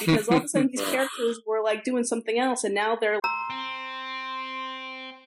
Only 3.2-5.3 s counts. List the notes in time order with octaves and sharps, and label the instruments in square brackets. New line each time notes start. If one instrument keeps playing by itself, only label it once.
[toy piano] A#5 E6 [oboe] C6
[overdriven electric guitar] C4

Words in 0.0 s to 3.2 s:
Because all of a sudden these characters were like doing something else, and now they're